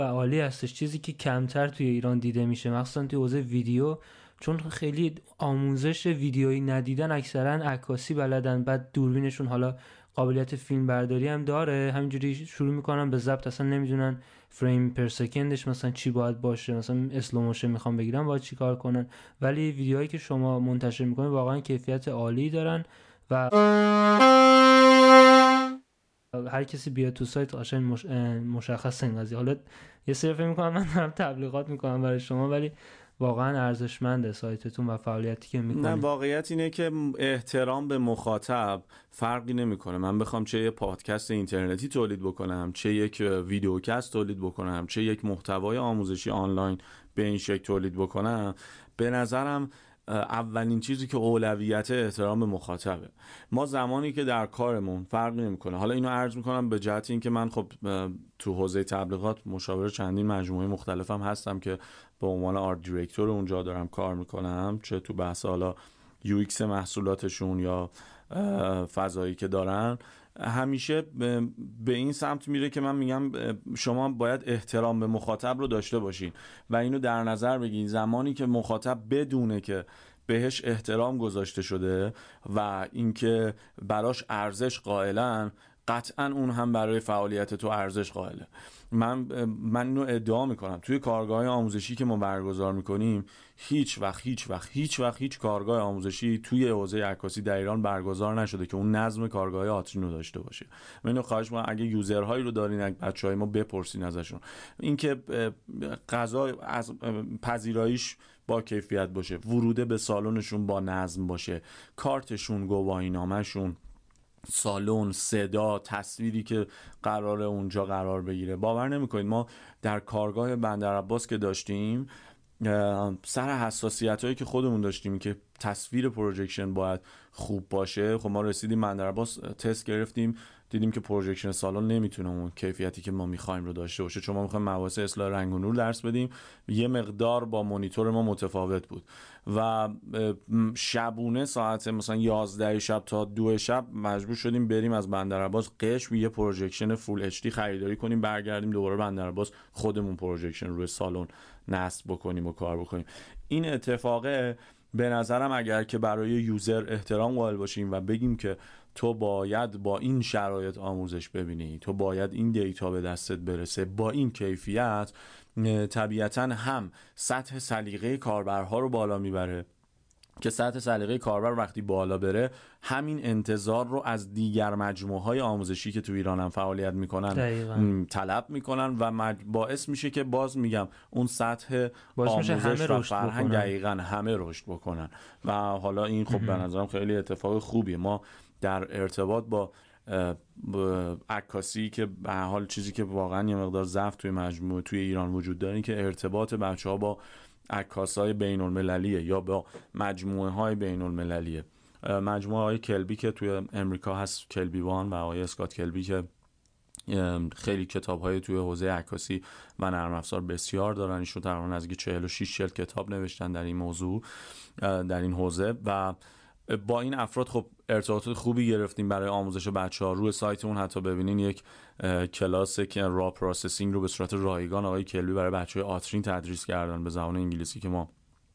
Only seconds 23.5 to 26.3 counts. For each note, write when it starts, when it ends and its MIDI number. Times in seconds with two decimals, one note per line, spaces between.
23.53 24.18 56
24.19 25.72 60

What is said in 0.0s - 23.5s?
و عالی هستش. چیزی که کمتر توی ایران دیده میشه مخصوصا توی حوزه ویدیو چون خیلی آموزش ویدیویی ندیدن اکثرا عکاسی بلدن بعد دوربینشون حالا قابلیت فیلم برداری هم داره. همینجوری شروع می‌کنن به ضبط. اصلا نمی‌دونن frame per second ش مثلا چی باید باشه. مثلا slow motion می‌خوام بگیرم باید چی کار کنن. ولی ویدیوهایی که شما منتشر می‌کنید واقعا کیفیت عالی دارن و